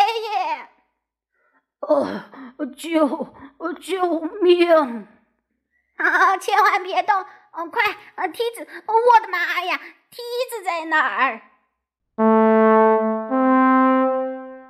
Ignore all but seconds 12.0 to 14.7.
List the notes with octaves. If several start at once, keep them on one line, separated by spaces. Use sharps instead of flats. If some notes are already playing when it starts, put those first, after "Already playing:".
A3
C4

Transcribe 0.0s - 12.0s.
爷！呃，救救命！啊，千万别动！嗯，快，呃梯子！我的妈呀，梯子在哪儿？